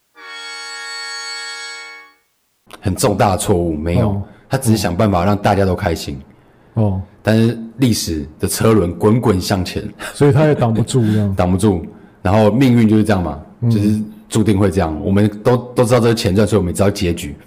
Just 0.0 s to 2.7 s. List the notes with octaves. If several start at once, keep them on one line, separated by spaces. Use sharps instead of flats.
D4 F#4 A#4 G#5 C#6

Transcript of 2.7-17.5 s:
很重大的错误，没有，他只是想办法让大家都开心。哦，但是历史的车轮滚滚向前，所以他也挡不住这样， 挡不住。然后命运就是这样嘛，就是注定会这样。我们都都知道这是前传，所以我们也知道结局。